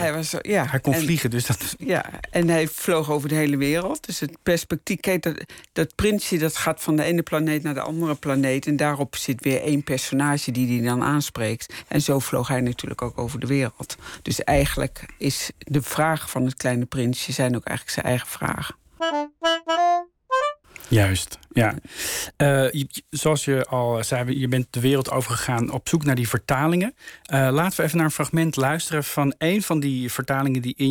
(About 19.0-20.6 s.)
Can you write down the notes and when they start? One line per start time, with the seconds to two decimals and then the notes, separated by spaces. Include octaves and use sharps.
19.01 E4
19.11 D4
19.44 E4
19.69 E4
19.76 F4
20.32 C5
20.41 D5